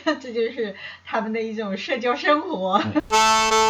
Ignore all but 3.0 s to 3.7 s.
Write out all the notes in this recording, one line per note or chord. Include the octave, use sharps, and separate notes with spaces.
A3 A4
A3 A4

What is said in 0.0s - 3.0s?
这就是他们的一种社交生活。